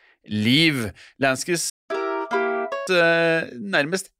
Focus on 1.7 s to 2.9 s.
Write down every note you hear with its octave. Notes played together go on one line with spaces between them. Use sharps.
E4 G4 A#4
A#3 E4 G4
C#5